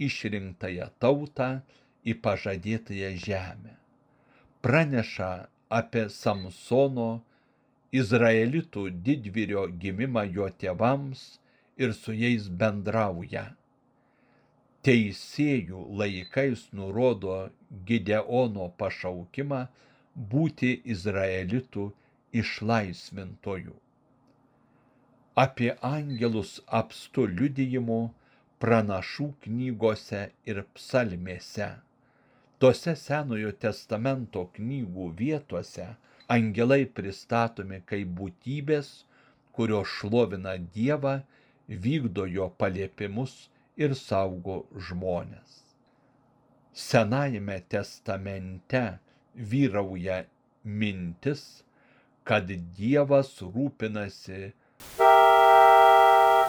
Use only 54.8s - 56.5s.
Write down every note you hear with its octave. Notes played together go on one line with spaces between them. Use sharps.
G4 A#4 E5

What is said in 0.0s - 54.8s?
išrinktąją tautą į pažadėtąją žemę. Praneša apie Samsono, Izraelitų didvyrio gimimą jo tėvams ir su jais bendrauja. Teisėjų laikais nurodo Gideono pašaukimą būti Izraelitų išlaisvintojų. Apie angelus apstu liudijimų pranašų knygose ir psalmėse. Tose Senojo testamento knygų vietose angelai pristatomi kaip būtybės, kurios šlovina Dievą, vykdo jo paliepimus ir saugo žmonės. Senajame testamente vyrauja mintis, kad Dievas rūpinasi